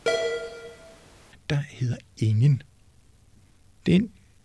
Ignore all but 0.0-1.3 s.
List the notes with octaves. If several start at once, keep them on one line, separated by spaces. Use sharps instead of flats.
A#4 E5